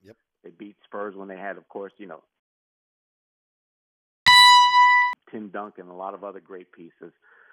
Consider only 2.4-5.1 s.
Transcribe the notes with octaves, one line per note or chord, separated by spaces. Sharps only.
B5